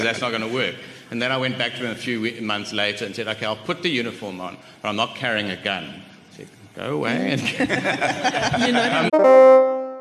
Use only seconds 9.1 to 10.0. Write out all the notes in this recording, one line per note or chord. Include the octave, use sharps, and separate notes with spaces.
D#4
G3
C4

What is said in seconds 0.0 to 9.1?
that's not going to work. And then I went back to him a few months later and said, Okay, I'll put the uniform on, but I'm not carrying a gun. He said, Go away and come